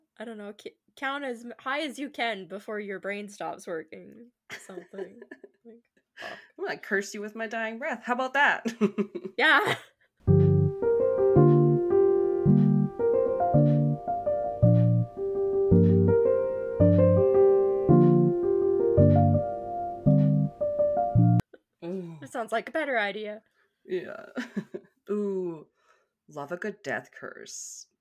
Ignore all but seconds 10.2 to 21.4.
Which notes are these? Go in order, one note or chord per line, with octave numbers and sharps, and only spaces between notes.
G2 D3 F3 G4
A#4
C5
G4
D3 A#3 D4 F4
G4
D3 G3 A#3
A#4
C5
C5
F5
D3 A#3 D4 D5
F5
D5
F5
A#2 F3 D4 D5
G4
G4
G4
G2 F3 A#3 D4 A#4
G4
A#4
C5
G2 F3 D4 D5
C5
G4
G4
D3 F3 A#3 D4 F4
G4
G4
A#4
G2 D3 A#3 D4 D5
F5
D5
D3 G3 C4 D5
D5
D5
F5
A#2 F3 D4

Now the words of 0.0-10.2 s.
I don't know, count as high as you can before your brain stops working. Something. like, fuck. I'm to curse you with my dying breath. How about that? Yeah,